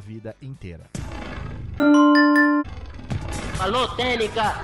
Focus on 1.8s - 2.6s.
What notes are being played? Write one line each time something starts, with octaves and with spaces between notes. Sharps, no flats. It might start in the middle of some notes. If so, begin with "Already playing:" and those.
Already playing: D4 F6
C6
A6
A6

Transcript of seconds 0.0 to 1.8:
vida inteira.